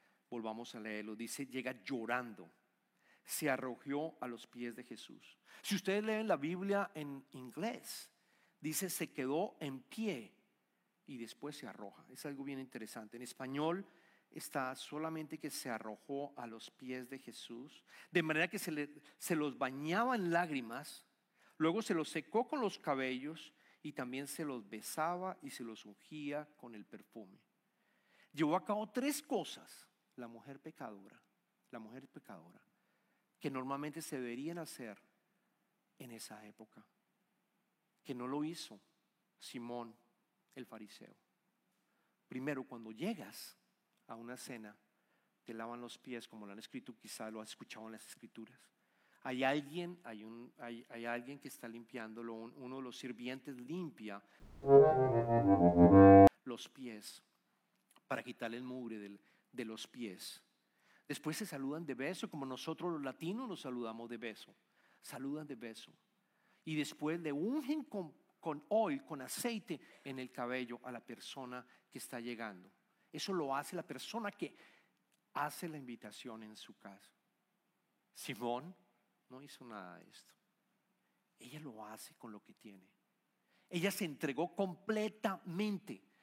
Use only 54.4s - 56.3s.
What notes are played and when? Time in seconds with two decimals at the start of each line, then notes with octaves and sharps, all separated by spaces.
54.65 C#3
54.77 D#3
54.92 C3
55.07 A#2
55.23 A#2
55.39 G2
55.55 F2
55.71 F2
55.80 G#2
55.85 G2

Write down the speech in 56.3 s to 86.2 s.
los pies para quitarle el mugre de los pies. Después se saludan de beso, como nosotros los latinos nos saludamos de beso. Saludan de beso. Y después le ungen con, con oil, con aceite en el cabello a la persona que está llegando. Eso lo hace la persona que hace la invitación en su casa. Simón no hizo nada de esto. Ella lo hace con lo que tiene. Ella se entregó completamente.